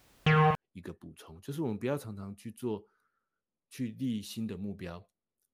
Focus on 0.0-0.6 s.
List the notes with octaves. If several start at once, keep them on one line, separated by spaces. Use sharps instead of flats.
D#3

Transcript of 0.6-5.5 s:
一个补充，就是我们不要常常去做去立新的目标，